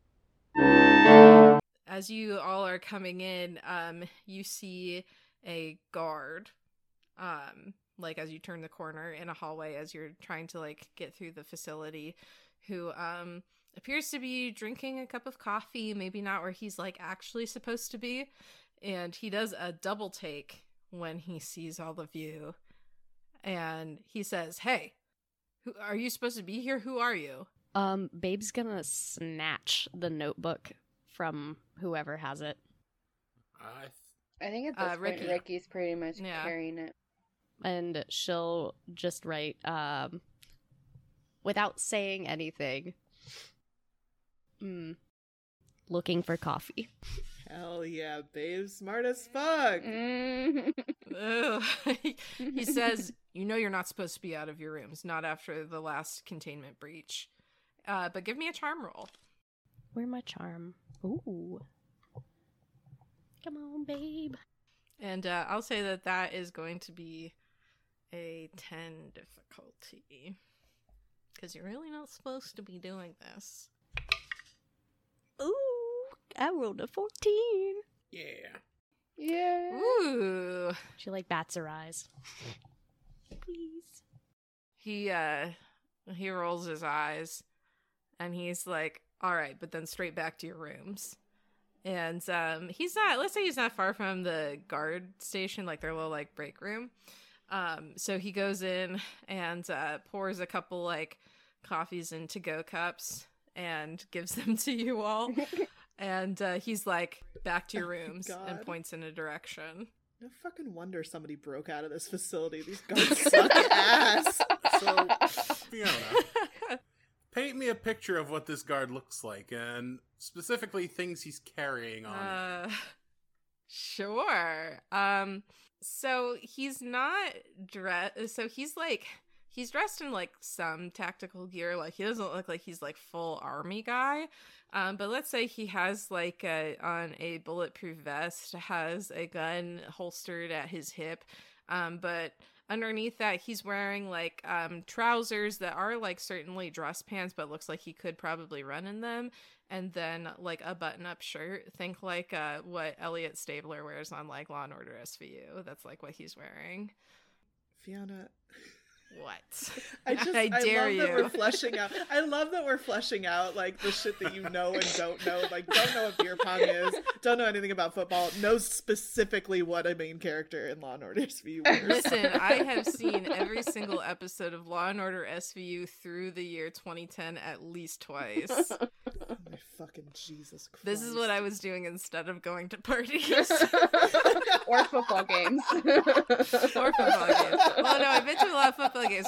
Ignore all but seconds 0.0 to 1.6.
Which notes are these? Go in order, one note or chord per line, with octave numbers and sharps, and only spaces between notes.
C#2 D#4 A5
D3 A3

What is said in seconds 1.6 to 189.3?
as you all are coming in, um, you see a guard, um, like as you turn the corner in a hallway as you're trying to like get through the facility, who um appears to be drinking a cup of coffee, maybe not where he's like actually supposed to be, and he does a double take when he sees all of you, and he says, "Hey, who are you supposed to be here? Who are you?" Um, Babe's gonna snatch the notebook from whoever has it. I th- I think at Uh, this Ricky. point, Ricky's pretty much Yeah. carrying it. and she'll just write um without saying anything mm, looking for coffee Hell yeah, babe, smart as fuck. Mm. He says, "You know you're not supposed to be out of your rooms, not after the last containment breach. Uh, but give me a charm roll." where my charm ooh come on babe And uh, I'll say that that is going to be a 10 difficulty. Because you're really not supposed to be doing this. ooh i rolled a 14 yeah. yeah. Ooh. she like bats her eyes please He, uh, he rolls his eyes and he's like, all right, but then straight back to your rooms. And um, he's not, let's say he's not far from the guard station, like their little like break room. Um, so he goes in and uh, pours a couple like coffees into go cups and gives them to you all. and uh, he's like, back to your rooms and points in a direction. No fucking wonder somebody broke out of this facility. These guards suck ass. So, Fiona, paint me a picture of what this guard looks like, and specifically things he's carrying on. Uh, sure. Um, so he's not dressed. So he's like he's dressed in like some tactical gear. Like he doesn't look like he's like full army guy. Um, but let's say he has like a on a bulletproof vest, has a gun holstered at his hip. Um, but underneath that he's wearing like um trousers that are like certainly dress pants but looks like he could probably run in them and then like a button-up shirt think like uh what elliot stabler wears on like law and order svu that's like what he's wearing Fiona, what I just I I, dare love you. that we're fleshing out. I love that we're fleshing out like the shit that you know and don't know. Like don't know what beer pong is, don't know anything about football, know specifically what a main character in Law and Order SVU wears. Listen, I have seen every single episode of Law and Order SVU through the year 2010 at least twice. Oh my fucking Jesus Christ. This is what I was doing instead of going to parties or football games. or football games. Well, no, I've been to a lot of football games.